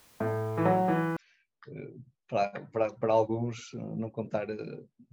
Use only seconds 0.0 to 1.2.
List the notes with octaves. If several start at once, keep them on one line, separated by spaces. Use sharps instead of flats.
A2
E3
F#3
E3